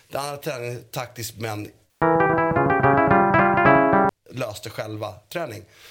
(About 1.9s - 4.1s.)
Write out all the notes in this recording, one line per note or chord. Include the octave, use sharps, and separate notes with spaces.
E3 A#4
G4
E3
E4
C#3 F4
G4
C#3 G4
E4
G3 F4
E4
G3 F4
F4
C#3 E4
G3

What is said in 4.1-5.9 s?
löste själva träning.